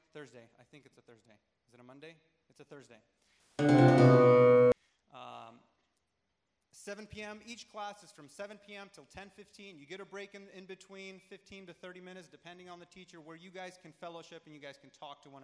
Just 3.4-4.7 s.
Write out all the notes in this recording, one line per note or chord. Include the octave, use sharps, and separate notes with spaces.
D3
C3
F3
C3
B2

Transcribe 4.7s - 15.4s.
Um, 7 p.m. Each class is from 7 p.m. till 10:15. You get a break in, in between, 15 to 30 minutes, depending on the teacher, where you guys can fellowship and you guys can talk to one